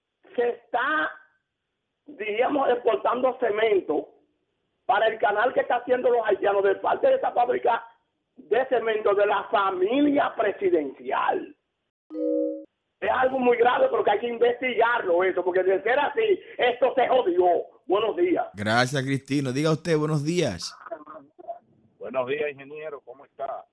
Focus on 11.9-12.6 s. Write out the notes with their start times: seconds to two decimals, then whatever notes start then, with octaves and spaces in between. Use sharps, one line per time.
12.10 D#4
12.14 B4
12.18 C#5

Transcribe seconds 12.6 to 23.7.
Es algo muy grave, pero que hay que investigarlo eso, porque de ser así, esto se jodió. Buenos días. Gracias, Cristino. Diga usted, buenos días. Buenos días, ingeniero, ¿cómo está?